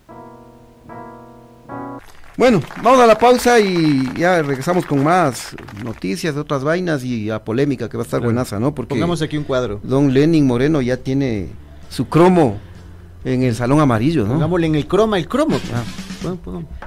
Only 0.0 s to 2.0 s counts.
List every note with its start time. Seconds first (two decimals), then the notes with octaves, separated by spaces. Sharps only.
0.09 B2 A#3 E4
0.89 B2 A#3 E4
1.69 B2 G3 C#4 E4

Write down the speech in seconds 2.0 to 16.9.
Bueno, vamos a la pausa y ya regresamos con más noticias de otras vainas y a polémica que va a estar Claro. buenaza, ¿no? Porque Pongamos aquí un cuadro. Don Lenin Moreno ya tiene su cromo en el salón amarillo, ¿no? Pongámosle en el croma, el cromo. Bueno, pongamos.